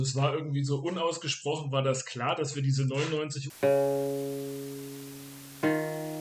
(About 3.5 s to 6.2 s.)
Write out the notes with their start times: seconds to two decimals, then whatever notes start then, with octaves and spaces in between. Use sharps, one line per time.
3.63 C#3
5.63 D#3 F4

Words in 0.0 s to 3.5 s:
das war irgendwie so unausgesprochen, war das klar, dass wir diese 99